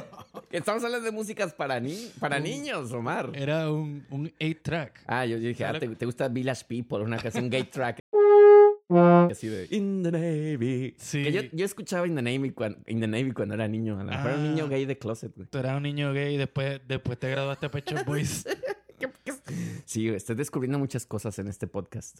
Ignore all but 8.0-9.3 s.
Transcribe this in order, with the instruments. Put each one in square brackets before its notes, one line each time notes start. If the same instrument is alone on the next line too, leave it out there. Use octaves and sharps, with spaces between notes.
[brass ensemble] G#4
F3